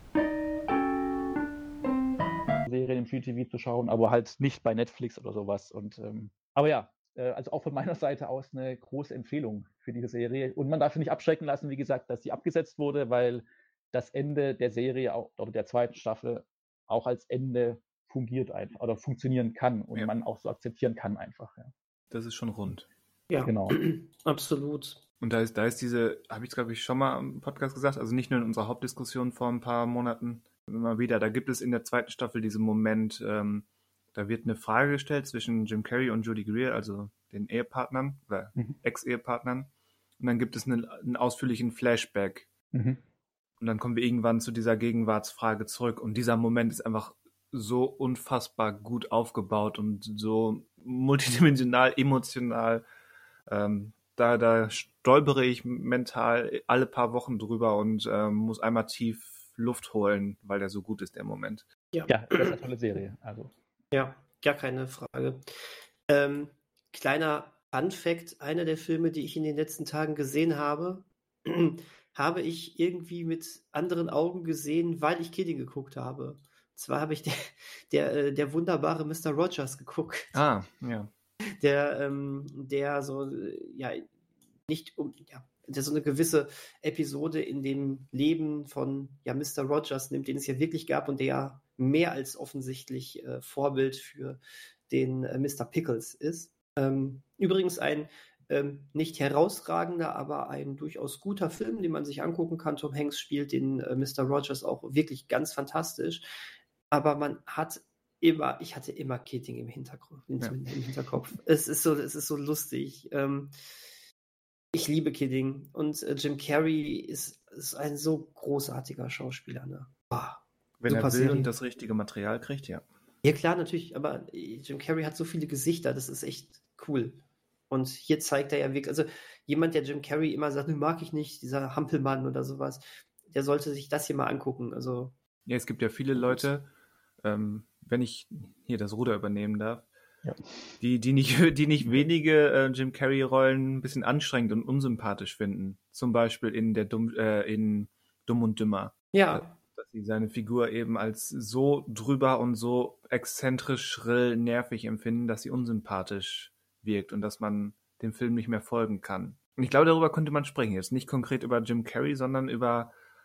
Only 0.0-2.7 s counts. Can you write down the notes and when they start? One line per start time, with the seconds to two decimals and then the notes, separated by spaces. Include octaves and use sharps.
0.15 D#4 D5 D#5
0.68 C#4 F#4 A4 G5
1.36 D4
1.84 C4 C5
2.19 F#2 E3 D#5 B5
2.47 D2 A#3 E5 F5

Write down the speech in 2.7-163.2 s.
Serien im Free TV zu schauen, aber halt nicht bei Netflix oder sowas. Und ähm, aber ja, äh, also auch von meiner Seite aus eine große Empfehlung für diese Serie. Und man darf nicht abschrecken lassen, wie gesagt, dass sie abgesetzt wurde, weil das Ende der Serie auch, oder der zweiten Staffel auch als Ende fungiert einfach oder funktionieren kann und ja. man auch so akzeptieren kann einfach. Ja. Das ist schon rund. Ja, genau. Absolut. Und da ist, da ist diese, habe ich glaube ich schon mal im Podcast gesagt, also nicht nur in unserer Hauptdiskussion vor ein paar Monaten, immer wieder, da gibt es in der zweiten Staffel diesen Moment, ähm, da wird eine Frage gestellt zwischen Jim Carrey und Judy Greer, also den Ehepartnern oder mhm. Ex-Ehepartnern. Und dann gibt es einen, einen ausführlichen Flashback. Mhm. Und dann kommen wir irgendwann zu dieser Gegenwartsfrage zurück. Und dieser Moment ist einfach so unfassbar gut aufgebaut und so multidimensional, emotional. Ähm, da, da stolpere ich mental alle paar Wochen drüber und ähm, muss einmal tief Luft holen, weil der so gut ist, der Moment. Ja, ja das ist eine tolle Serie. Also. Ja, gar keine Frage. Ähm, kleiner Fun Fact, einer der Filme, die ich in den letzten Tagen gesehen habe, habe ich irgendwie mit anderen Augen gesehen, weil ich Kidding geguckt habe. Zwar habe ich der, der, äh, der wunderbare Mr. Rogers geguckt. Ah, ja. Der, ähm, der so, ja, nicht um, ja, der so eine gewisse Episode in dem Leben von ja, Mr. Rogers nimmt, den es ja wirklich gab und der ja mehr als offensichtlich äh, Vorbild für den äh, Mr. Pickles ist. Ähm, übrigens ein ähm, nicht herausragender, aber ein durchaus guter Film, den man sich angucken kann. Tom Hanks spielt den äh, Mr. Rogers auch wirklich ganz fantastisch. Aber man hat immer, ich hatte immer Keating im Hintergrund, ja. im Hinterkopf. Es ist so, es ist so lustig. Ähm, ich liebe Kidding und äh, Jim Carrey ist, ist ein so großartiger Schauspieler. Ne? Boah, Wenn er will Serie. und das richtige Material kriegt, ja. Ja klar, natürlich, aber Jim Carrey hat so viele Gesichter, das ist echt cool. Und hier zeigt er ja wirklich, also jemand, der Jim Carrey immer sagt, mag ich nicht, dieser Hampelmann oder sowas, der sollte sich das hier mal angucken. Also ja, es gibt ja viele Leute, ähm, wenn ich hier das Ruder übernehmen darf, ja. Die, die nicht, die nicht wenige äh, Jim Carrey-Rollen ein bisschen anstrengend und unsympathisch finden. Zum Beispiel in der Dumm, äh, in Dumm und Dümmer. Ja. Dass sie seine Figur eben als so drüber und so exzentrisch, schrill, nervig empfinden, dass sie unsympathisch wirkt und dass man dem Film nicht mehr folgen kann. Und ich glaube, darüber könnte man sprechen. Jetzt nicht konkret über Jim Carrey, sondern über